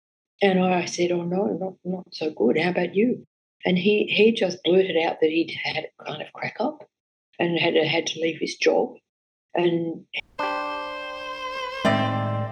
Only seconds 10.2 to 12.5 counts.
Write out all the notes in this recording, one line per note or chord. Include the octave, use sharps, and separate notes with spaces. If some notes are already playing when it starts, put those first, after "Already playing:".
D4 G4 C5
A2 D#3 G#3 C4 D5 E5